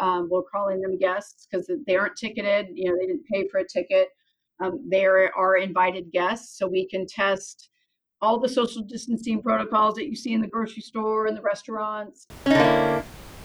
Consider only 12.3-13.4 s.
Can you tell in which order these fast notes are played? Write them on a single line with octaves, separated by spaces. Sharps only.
C#4 D#4 D3 A#3 E4